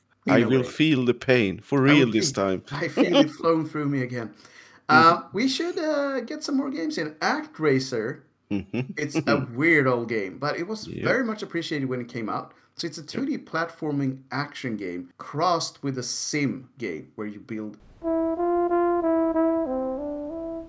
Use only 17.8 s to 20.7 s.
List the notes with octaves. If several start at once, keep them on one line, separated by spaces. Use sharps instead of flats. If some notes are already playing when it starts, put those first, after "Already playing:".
E4
F4
F4
E4
E4
C4
D4
E4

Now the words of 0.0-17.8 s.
Yeah. I will way. feel the pain for real this feel- time. I feel it flowing through me again. Uh, we should uh, get some more games in. ActRaiser. It's a weird old game, but it was Yeah. very much appreciated when it came out. So it's a 2D platforming action game crossed with a sim game where you build